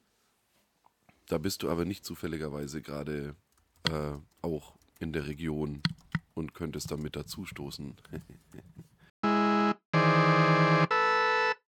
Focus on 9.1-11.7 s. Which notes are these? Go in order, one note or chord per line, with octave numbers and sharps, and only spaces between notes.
G#3 E4
D#3 E3 G#4 C5 D5
A4 B4 E6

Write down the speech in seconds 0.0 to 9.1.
Da bist du aber nicht zufälligerweise gerade äh, auch in der Region und könntest damit dazustoßen.